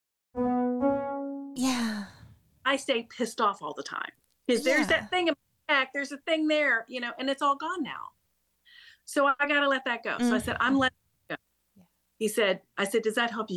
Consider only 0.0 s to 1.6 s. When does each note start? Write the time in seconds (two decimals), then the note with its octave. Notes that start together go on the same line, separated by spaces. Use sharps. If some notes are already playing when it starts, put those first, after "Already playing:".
0.37 B3
0.82 C#4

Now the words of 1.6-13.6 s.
Yeah. I stay pissed off all the time. Because there's that thing in my back, there's a thing there, you know, and it's all gone now. So I gotta let that go. So I mm. said, I'm letting it go. Yeah. He said, I said, Does that help you?